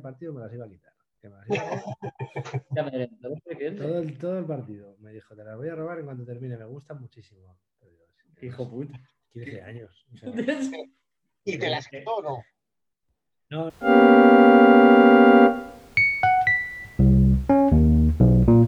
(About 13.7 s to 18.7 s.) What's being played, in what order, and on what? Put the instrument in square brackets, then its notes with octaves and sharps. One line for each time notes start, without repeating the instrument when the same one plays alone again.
[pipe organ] A#3 B3 C#4 G4 F5
[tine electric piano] C#7
F#5
B6
C2
C#4
D#2
B1
A#2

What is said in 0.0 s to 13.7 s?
partido me las iba a quitar. Ya me todo, el, todo el partido. Me dijo, te las voy a robar en cuanto termine, me gustan muchísimo. Hijo puta. 15 años. o sea, Y te las quitó o no. no,